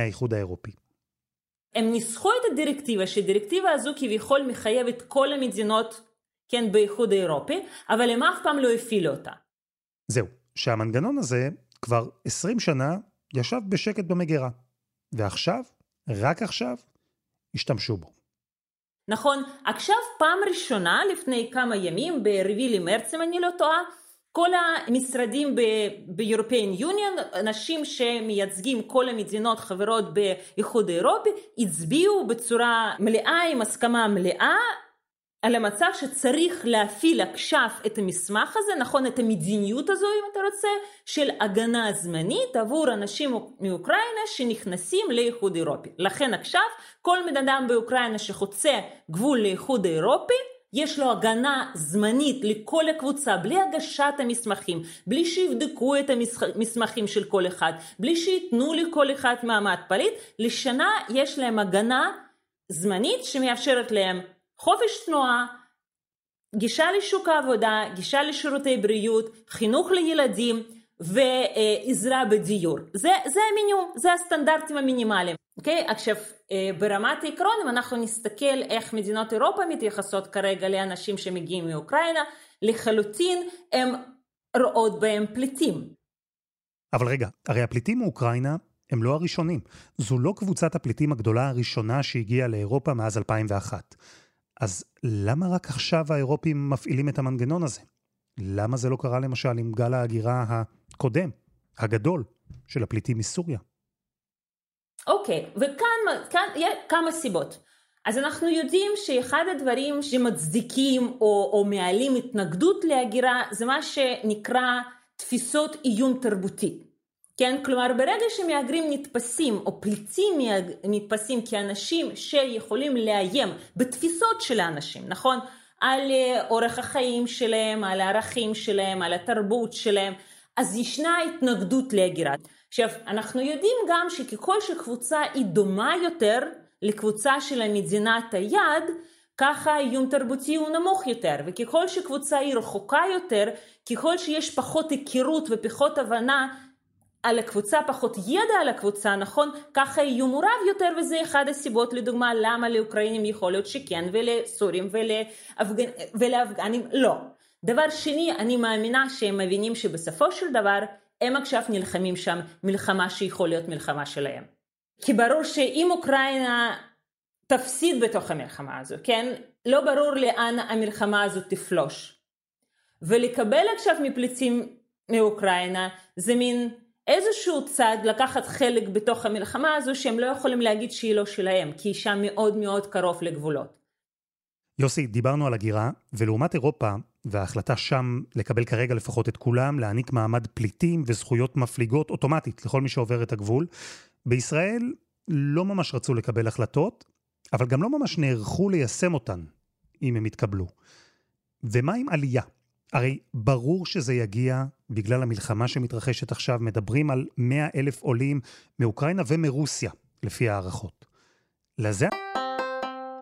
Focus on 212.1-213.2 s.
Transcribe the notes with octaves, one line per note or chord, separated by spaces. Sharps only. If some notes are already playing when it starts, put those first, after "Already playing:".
G4
C4
C5
C4